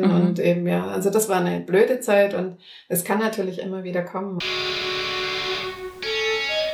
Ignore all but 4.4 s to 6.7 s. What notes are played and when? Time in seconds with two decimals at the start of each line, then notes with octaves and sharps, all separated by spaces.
4.41 D3 G#3 F#4
4.79 F#4
6.03 C#4 A4
6.49 D#5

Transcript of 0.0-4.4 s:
Mhm. Und eben, ja, also das war eine blöde Zeit und es kann natürlich immer wieder kommen.